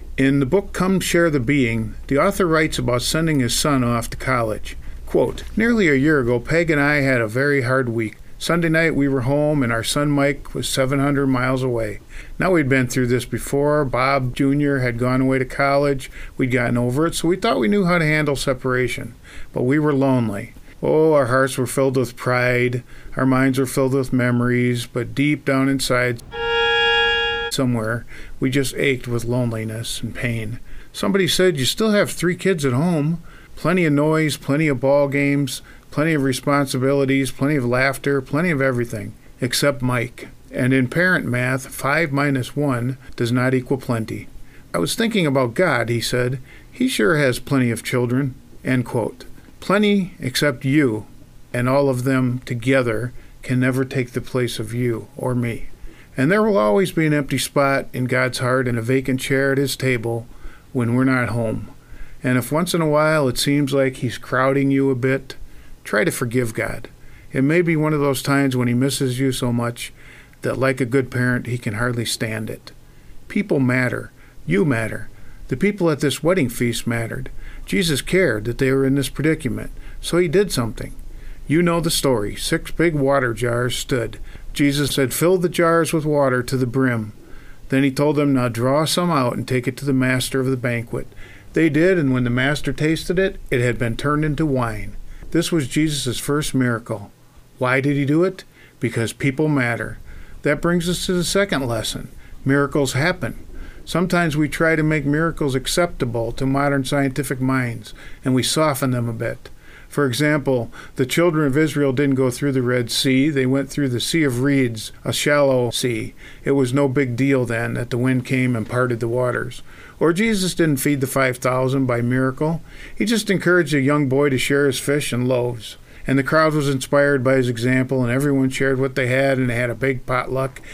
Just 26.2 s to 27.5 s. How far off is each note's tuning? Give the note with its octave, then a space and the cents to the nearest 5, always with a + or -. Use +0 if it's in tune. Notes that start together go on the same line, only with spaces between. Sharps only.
A#4 +0 G#5 +0